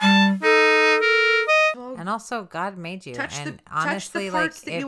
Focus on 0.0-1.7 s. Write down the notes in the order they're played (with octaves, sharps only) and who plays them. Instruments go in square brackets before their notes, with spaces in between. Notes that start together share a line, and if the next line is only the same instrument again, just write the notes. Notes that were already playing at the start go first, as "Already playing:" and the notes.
[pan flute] G3 [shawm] A5
[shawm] D#4 [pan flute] A4
[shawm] A#4
D#5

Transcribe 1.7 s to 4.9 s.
well and also god made you touch and the honestly touch the parts like that if, you